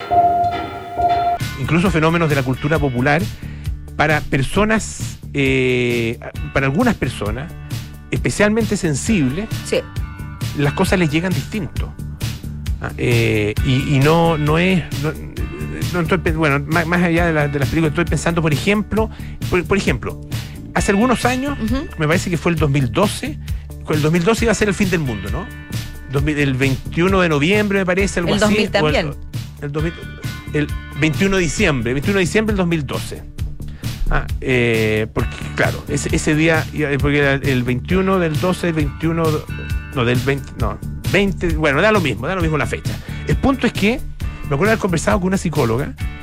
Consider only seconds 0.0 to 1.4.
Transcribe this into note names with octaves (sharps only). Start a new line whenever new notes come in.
F5
F5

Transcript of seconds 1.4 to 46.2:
incluso fenómenos de la cultura popular, para personas, eh, para algunas personas, especialmente sensibles, Sí. las cosas les llegan distinto. Ah, eh, y, y no, no es. no- no estoy bueno, más, más allá de, la- de las películas, estoy pensando, por ejemplo, por, por ejemplo, hace algunos años, Ujú. me parece que fue el 2012, con el 2012 iba a ser el fin del mundo, ¿no? 2000 el 21 de noviembre, me parece, algo El así. 2000 o también. El, 2000 el 21 de diciembre, 21 de diciembre del 2012. Ah, eh, porque, claro, ese, ese día, porque era el 21 del 12, el 21, no, del 20, no, 20, bueno, da lo mismo, da lo mismo la fecha. El punto es que me acuerdo haber conversado con una psicóloga